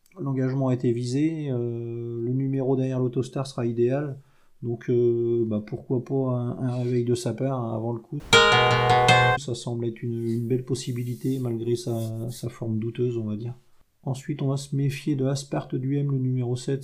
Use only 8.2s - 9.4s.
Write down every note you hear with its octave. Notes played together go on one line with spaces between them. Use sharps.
G#3 A#4
B2
B2
B2
B2 C5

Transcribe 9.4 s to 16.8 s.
Ça semble être une, belle possibilité malgré sa forme douteuse, on va dire. Ensuite, on va se méfier de Asparte du M, le numéro 7.